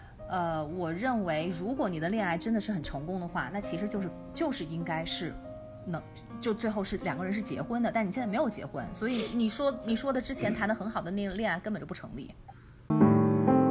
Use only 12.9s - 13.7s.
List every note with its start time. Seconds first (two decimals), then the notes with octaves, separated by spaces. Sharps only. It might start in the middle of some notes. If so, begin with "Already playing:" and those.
Already playing: D#3 A3
13.00 A2 G3
13.47 A3 C4